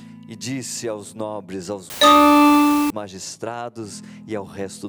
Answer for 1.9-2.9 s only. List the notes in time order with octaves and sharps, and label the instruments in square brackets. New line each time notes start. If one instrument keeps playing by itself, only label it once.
[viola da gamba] D4 [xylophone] D5 D#6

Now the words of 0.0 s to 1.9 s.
e disse aos nobres, aos